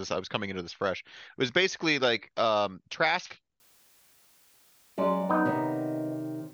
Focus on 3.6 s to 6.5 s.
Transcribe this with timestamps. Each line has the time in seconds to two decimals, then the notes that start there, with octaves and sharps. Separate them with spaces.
4.98 F#3 G#3 C#4 D5
5.29 B3 D#4
5.45 C3 D#3 C#5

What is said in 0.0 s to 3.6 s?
Just I was coming into this fresh. It was basically like um Trask